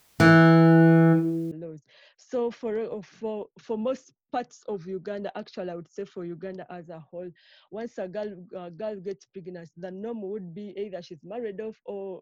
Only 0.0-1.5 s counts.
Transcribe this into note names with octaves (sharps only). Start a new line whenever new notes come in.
E3